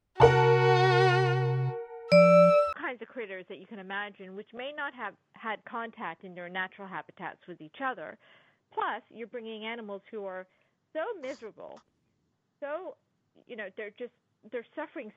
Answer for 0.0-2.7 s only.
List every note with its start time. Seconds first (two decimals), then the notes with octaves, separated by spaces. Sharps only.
0.20 C3 F#4 A#4 F#5 A5
2.12 F3 D5 E6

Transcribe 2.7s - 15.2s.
kinds of critters that you can imagine which may not have had contact in their natural habitats with each other. Plus you're bringing animals who are so miserable so you know they're just they're suffering